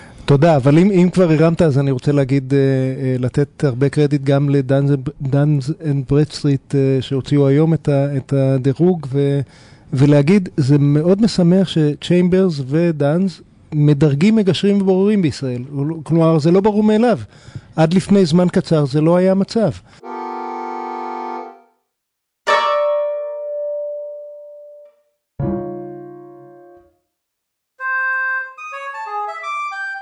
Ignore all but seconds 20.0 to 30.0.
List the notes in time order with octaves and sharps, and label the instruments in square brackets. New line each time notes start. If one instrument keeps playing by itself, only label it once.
[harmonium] B3 F4 G4 A4 A#4
[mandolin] A#4 D5 C#6 E6
[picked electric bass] C#3 G3 [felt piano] D#4 F4 C#5
[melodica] C5
D#6
C#5
A5
G#4
E5
D6
G5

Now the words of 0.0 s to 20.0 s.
תודה, אבל אם, אם כבר הרמת אז אני רוצה להגיד, אה, אה, לתת הרבה קרדיט גם ל Dun's and Bradstreet אה, שהוציאו היום את, ה, את הדירוג ו, ולהגיד, זה מאוד משמח ש Chambers ו Dun's מדרגים מגשרים ובוררים בישראל, כלומר זה לא ברור מאליו, עד לפני זמן קצר זה לא היה המצב.